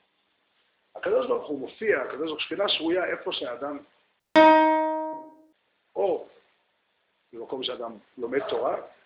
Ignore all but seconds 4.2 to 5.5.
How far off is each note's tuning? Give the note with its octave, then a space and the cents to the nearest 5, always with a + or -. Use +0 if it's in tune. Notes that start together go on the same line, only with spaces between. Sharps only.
D#4 +15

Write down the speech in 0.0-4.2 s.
הקדוש ברוך הוא מופיע, הקדוש ברוך הוא שכינה שרויה איפה שהאדם,